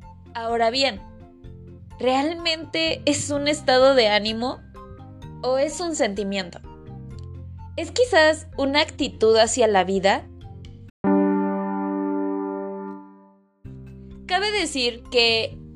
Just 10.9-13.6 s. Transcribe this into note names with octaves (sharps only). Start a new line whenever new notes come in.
G3 D4